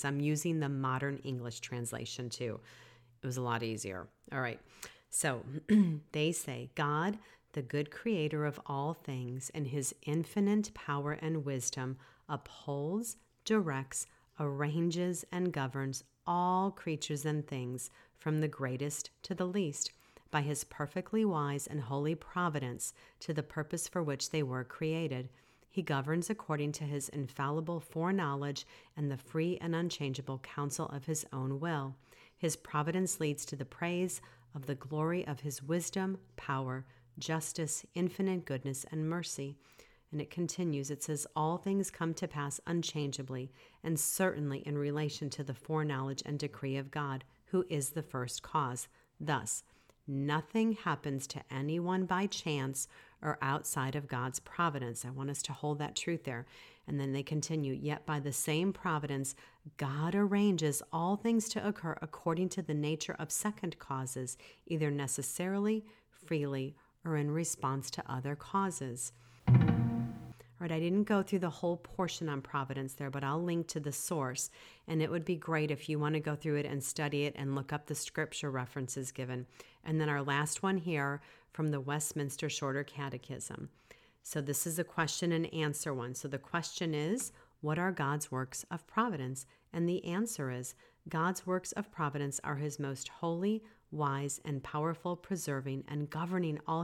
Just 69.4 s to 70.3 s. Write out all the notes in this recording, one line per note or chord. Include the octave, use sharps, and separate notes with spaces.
B2
F3
D#3
A#3